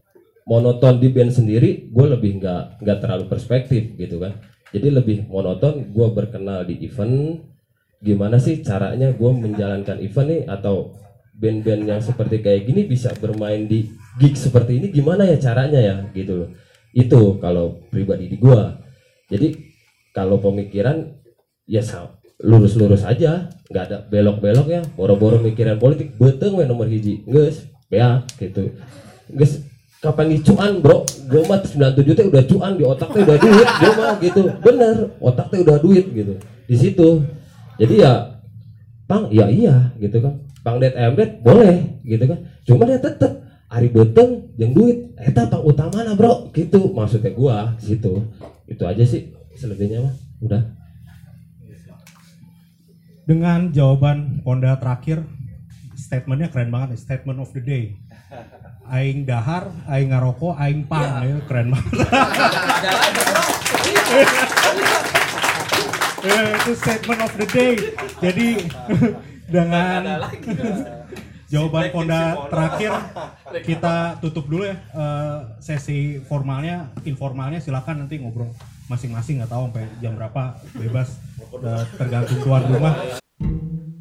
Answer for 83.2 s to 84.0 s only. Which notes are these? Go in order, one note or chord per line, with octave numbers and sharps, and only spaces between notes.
D#3 E3